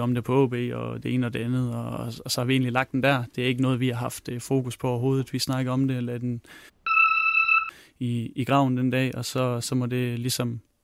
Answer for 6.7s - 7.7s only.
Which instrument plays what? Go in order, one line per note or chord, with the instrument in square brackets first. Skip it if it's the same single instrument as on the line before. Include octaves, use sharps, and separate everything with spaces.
[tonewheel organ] E6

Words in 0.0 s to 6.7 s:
om det på OB, og det ene og det andet, og, og så har vi egentlig lagt den der. Det er ikke noget, vi har haft øh, fokus på overhovedet. Vi snakker om det, eller den